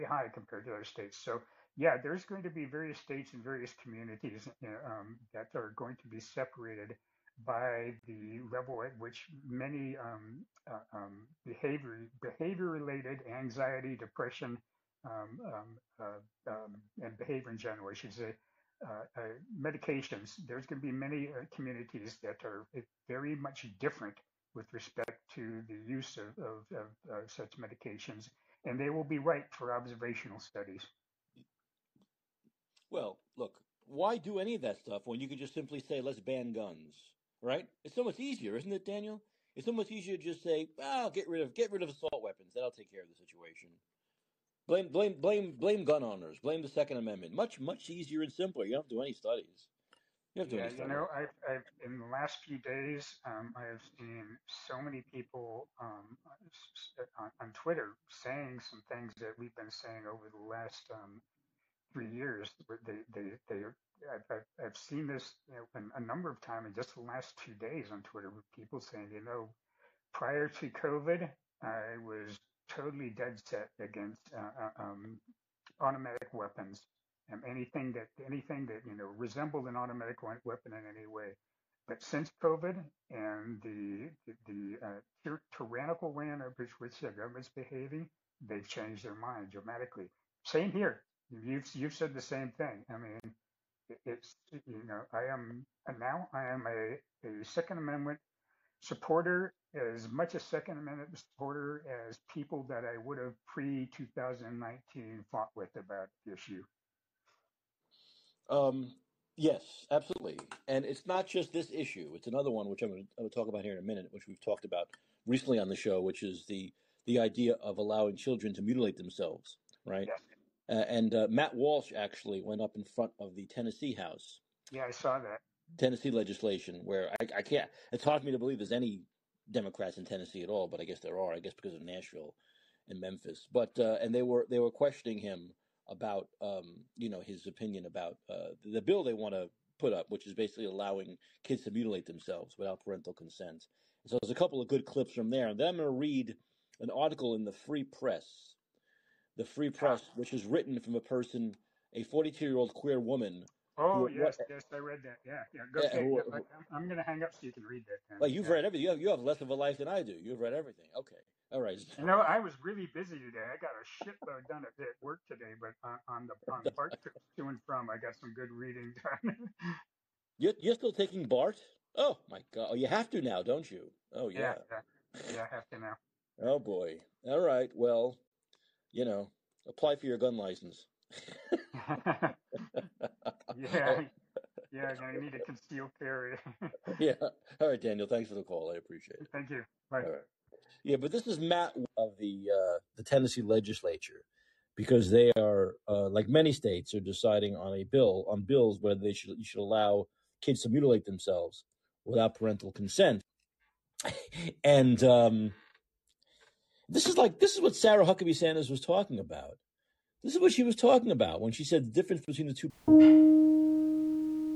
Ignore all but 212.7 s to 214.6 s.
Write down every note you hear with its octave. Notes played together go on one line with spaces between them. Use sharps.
D#4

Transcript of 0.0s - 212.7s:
high compared to other states. So, yeah, there's going to be various states and various communities um, that are going to be separated by the level at which many um, uh, um, behavior behavior related anxiety, depression, um, um, uh, um, and behavior in general, I should say, uh, uh, medications, there's going to be many uh, communities that are very much different with respect to the use of, of, of such medications, and they will be ripe for observational studies. Well, look, why do any of that stuff when you could just simply say, let's ban guns, right? It's so much easier, isn't it, Daniel? It's so much easier to just say, oh, get rid of get rid of assault weapons. That'll take care of the situation. Blame blame blame blame gun owners. Blame the Second Amendment. Much much easier and simpler. You don't have to do any studies. You don't have to do Yeah, any you know, I've, I've in the last few days, um, I have seen so many people um, s- on, on Twitter saying some things that we've been saying over the last um, three years. They, they, they, I've, I've seen this you know, a, number of times in just the last two days on Twitter with people saying, you know, prior to COVID, I was totally dead set against uh, uh, um, automatic weapons and anything that anything that you know resembled an automatic weapon in any way. But since COVID and the the, the uh, tyrannical way in which the government's behaving, they've changed their mind dramatically. Same here. You've you've said the same thing. I mean, it's you know I am and now I am a, a Second Amendment supporter as much a Second Amendment supporter as people that I would have pre 2019 fought with about the issue. Um, yes, absolutely. And it's not just this issue. It's another one which I'm going to talk about here in a minute, which we've talked about recently on the show, which is the the idea of allowing children to mutilate themselves, right? Yes. Uh, and uh, Matt Walsh actually went up in front of the Tennessee House, Yeah, I saw that. Tennessee legislation, where I, I can't. It's hard for me to believe there's any Democrats in Tennessee at all, but I guess there are. I guess because of Nashville and Memphis. But uh, and they were they were questioning him about um, you know his opinion about uh, the bill they want to put up, which is basically allowing kids to mutilate themselves without parental consent. So there's a couple of good clips from there, and then I'm going to read an article in the Free Press, the Free. Press, which is written from a person, a 42 year old queer woman Oh, who what yes, yes, I read that. Yeah, yeah. Go, yeah, okay, who, who, I'm, going to hang up so you can read that then. well, you've Yeah. read everything. You have, you have less of a life than I do. You've read everything. Okay, all right. You know, I was really busy today. I got a shitload done at, work today, but on, on the on BART trips to and from, I got some good reading done. You're, you're still taking BART? Oh my God! Oh, you have to now, don't you? Oh yeah, yeah. yeah, yeah. I have to now. Oh boy. All right. Well, you know, apply for your gun license. yeah, yeah. I need a concealed carry. yeah. All right, Daniel. Thanks for the call. I appreciate it. Thank you. Bye. Right. Yeah, but this is Matt of the uh, the Tennessee legislature because they are, uh, like many states, are deciding on a bill on bills whether they should you should allow kids to mutilate themselves without parental consent. and um, this is like this is what Sarah Huckabee Sanders was talking about. This is what she was talking about when she said the difference between the two